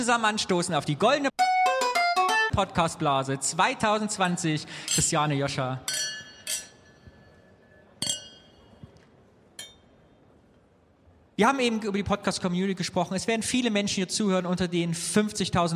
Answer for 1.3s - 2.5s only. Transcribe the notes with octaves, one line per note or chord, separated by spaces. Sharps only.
F#5
C5
B4
F5
F#4
A4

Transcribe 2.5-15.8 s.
Podcastblase 2020. Christiane Joscha. Wir haben eben über die Podcast-Community gesprochen. Es werden viele Menschen hier zuhören unter den 50.000